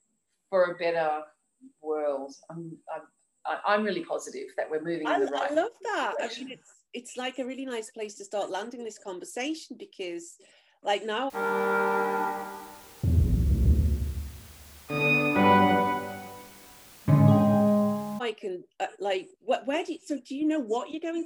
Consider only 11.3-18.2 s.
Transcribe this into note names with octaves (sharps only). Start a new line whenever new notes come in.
D#2 G3 D4 A#4
E2
A1
B1
D2
D2
D3 B3 D4 D#6
G2 F#3 G3 B4 F#5
A2 D3 G#3 C#4
G#4 G5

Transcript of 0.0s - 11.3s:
for a better world. I'm, I'm, I'm really positive that we're moving in the right. I love that. Direction. I mean, it's it's like a really nice place to start landing this conversation because like now